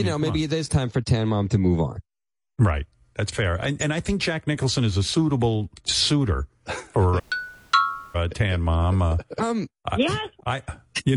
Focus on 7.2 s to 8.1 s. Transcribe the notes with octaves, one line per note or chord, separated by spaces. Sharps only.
F#6
C#6 E6 F6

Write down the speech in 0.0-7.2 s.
know, maybe it is time for Tan Mom to move on. Right. That's fair. And, and I think Jack Nicholson is a suitable suitor for